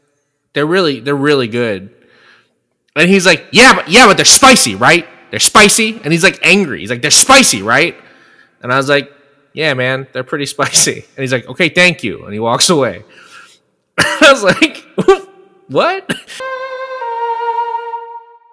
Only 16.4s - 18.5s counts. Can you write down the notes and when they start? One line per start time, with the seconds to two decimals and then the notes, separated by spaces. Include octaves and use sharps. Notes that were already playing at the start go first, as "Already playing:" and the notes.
Already playing: C5
17.00 A#4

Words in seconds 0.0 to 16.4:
"They're really, they're really good." And he's like, "Yeah, but yeah, but they're spicy, right? They're spicy." And he's like angry. He's like, "They're spicy, right?" And I was like, "Yeah, man, they're pretty spicy." And he's like, "Okay, thank you." And he walks away. I was like, "What?"